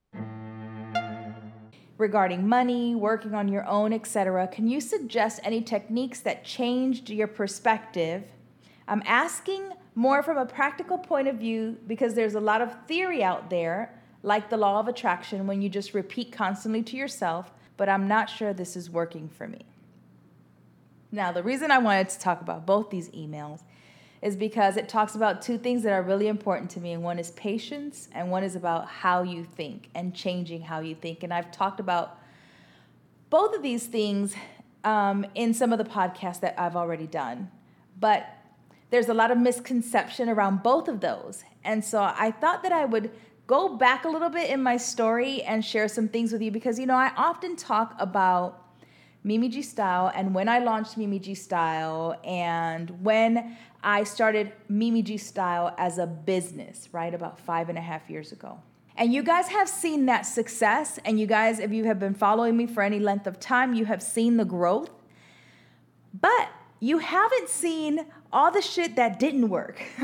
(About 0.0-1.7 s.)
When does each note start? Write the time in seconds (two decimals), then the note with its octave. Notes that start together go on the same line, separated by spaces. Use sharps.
0.13 A2
0.95 F5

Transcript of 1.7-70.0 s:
regarding money, working on your own, etc., can you suggest any techniques that changed your perspective? I'm asking more from a practical point of view because there's a lot of theory out there, like the law of attraction, when you just repeat constantly to yourself, but I'm not sure this is working for me. Now, the reason I wanted to talk about both these emails is because it talks about two things that are really important to me. And one is patience, and one is about how you think and changing how you think. And I've talked about both of these things um, in some of the podcasts that I've already done. But there's a lot of misconception around both of those. And so I thought that I would go back a little bit in my story and share some things with you because, you know, I often talk about Mimi G Style and when I launched Mimi G Style and when I started Mimi G Style as a business, right, about five and a half years ago. And you guys have seen that success. And you guys, if you have been following me for any length of time, you have seen the growth. But you haven't seen all the shit that didn't work,